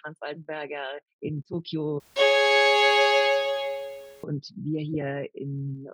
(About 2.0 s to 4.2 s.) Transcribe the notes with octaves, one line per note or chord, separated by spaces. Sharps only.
G#4 C#5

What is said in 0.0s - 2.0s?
Franz Waldenberger in Tokio